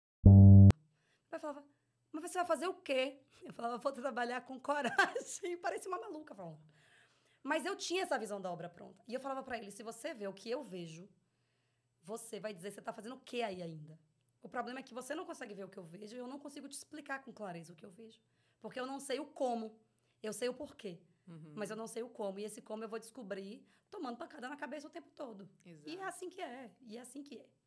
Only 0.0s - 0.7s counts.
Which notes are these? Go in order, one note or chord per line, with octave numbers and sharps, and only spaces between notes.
G2